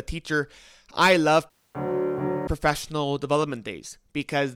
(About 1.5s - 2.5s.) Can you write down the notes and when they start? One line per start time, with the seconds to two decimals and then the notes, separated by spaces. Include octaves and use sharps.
1.75 D2 D3 F#3
2.18 D2 D3 F#3